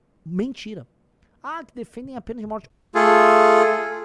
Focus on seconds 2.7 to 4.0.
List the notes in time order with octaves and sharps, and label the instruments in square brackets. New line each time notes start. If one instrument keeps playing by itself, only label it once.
[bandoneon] A3 F4 G#4 A4